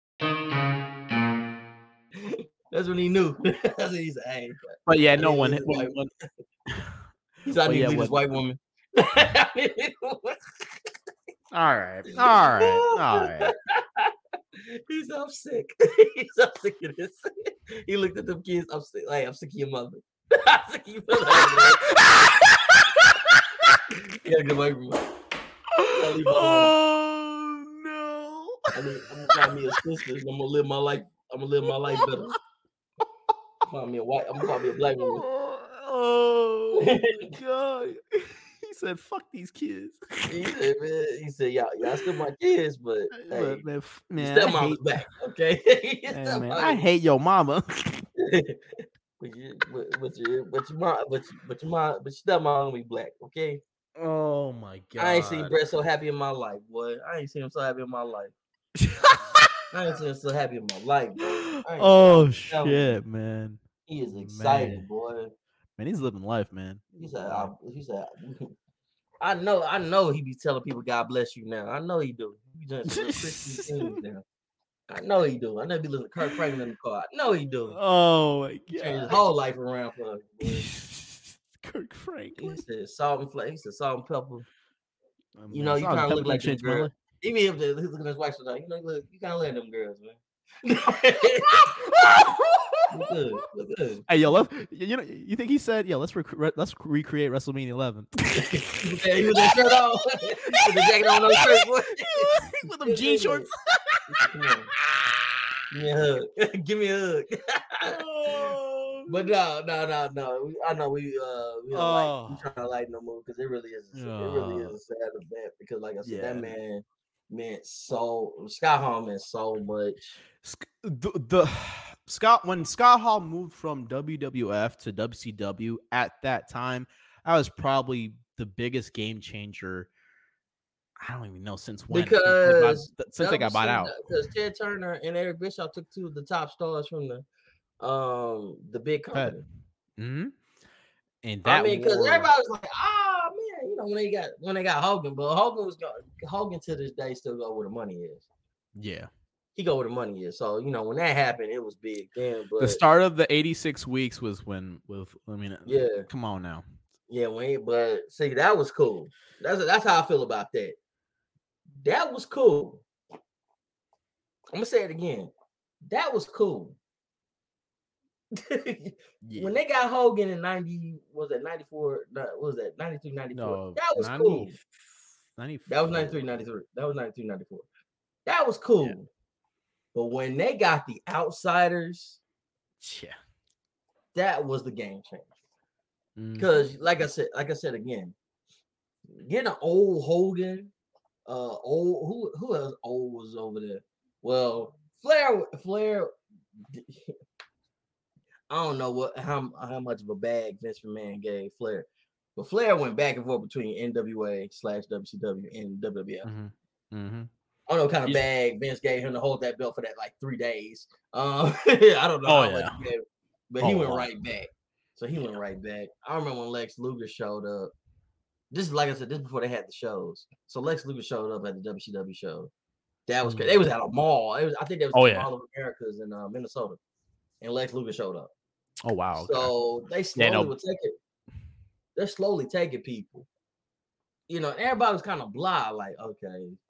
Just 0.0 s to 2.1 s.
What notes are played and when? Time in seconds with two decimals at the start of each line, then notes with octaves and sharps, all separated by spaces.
0.22 D#3
0.52 C#3
1.11 A#2